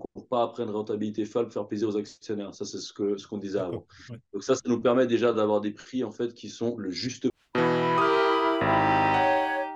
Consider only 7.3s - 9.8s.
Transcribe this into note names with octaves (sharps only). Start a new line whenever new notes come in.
B2 E3 E4 B5
G4 A#4 D#6 F6
G#1 D#4 G4
C#5 F#5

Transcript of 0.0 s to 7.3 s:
court pas après une rentabilité folle pour faire plaisir aux actionnaires. Ça, c'est ce qu'on ce qu'on disait avant. Donc ça, ça nous permet déjà d'avoir des prix en fait qui sont le juste